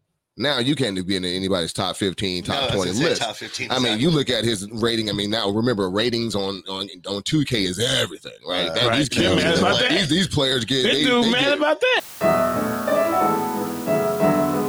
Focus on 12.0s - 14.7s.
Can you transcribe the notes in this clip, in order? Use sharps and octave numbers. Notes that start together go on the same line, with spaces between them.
E2 B2 F#3 E5
B2 A3 C#4
G#2 G#3 C#4 D5
E5
E4
F#4
A2 E3 G#3 B3 A4
G#2 E3 B3
F#2 C#3 F#3 A3 C#4 E5
E2 D3 F#3 B3 E5
G#3 B3